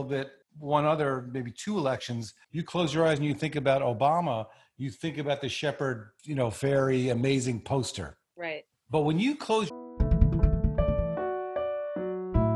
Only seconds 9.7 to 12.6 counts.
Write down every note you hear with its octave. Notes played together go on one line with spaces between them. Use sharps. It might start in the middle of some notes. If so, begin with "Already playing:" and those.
Already playing: B3 E4
D3 A3
E3
D3
E3
D3 A3
E3
D3
E3 D5
D3
E3
F#4
D5
F#3
A2 E4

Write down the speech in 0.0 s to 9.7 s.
bit one other maybe two elections you close your eyes and you think about obama you think about the shepard you know Fairey amazing poster. Right. But when you close